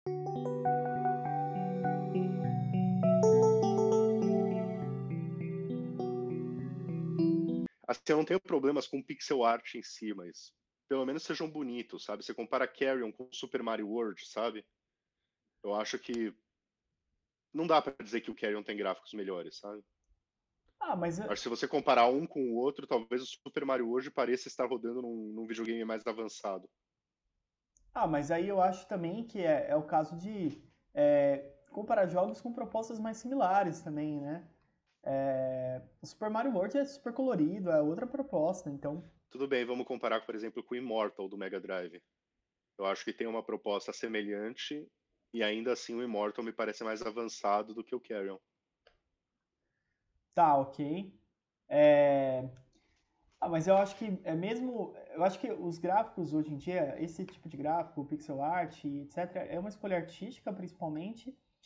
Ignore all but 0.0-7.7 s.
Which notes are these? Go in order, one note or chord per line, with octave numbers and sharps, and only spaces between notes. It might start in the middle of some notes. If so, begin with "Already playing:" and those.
D3 F#4
G4
B3
B4
D3 F#5
F#5
D3
F#5
D3 G5
F#3
D3 F#5
F#3
B2
F#3
F#3 E5
A4
B2
A4
A3 G4
A4
A3 A4
F#3 G4
F#3
C3
E3
E3
B3
B3 F#4
E3
C3
E3
F#3 E4
B3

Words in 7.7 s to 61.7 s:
Assim, eu não tenho problemas com pixel art em si, mas pelo menos sejam bonitos, sabe? Você compara Carrion com Super Mario World, sabe? Eu acho que não dá para dizer que o Carrion tem gráficos melhores, sabe? Ah, mas... Acho que se você comparar um com o outro, talvez o Super Mario hoje pareça estar rodando num, num videogame mais avançado. Ah, mas aí eu acho também que é, é o caso de é, comparar jogos com propostas mais similares também, né? É, o Super Mario World é super colorido, é outra proposta, então... Tudo bem, vamos comparar, por exemplo, com o Immortal do Mega Drive. Eu acho que tem uma proposta semelhante e ainda assim o Immortal me parece mais avançado do que o Carrion. Tá, ok. É... Ah, mas eu acho que é mesmo. Eu acho que os gráficos hoje em dia, esse tipo de gráfico, pixel art, etc., é uma escolha artística, principalmente.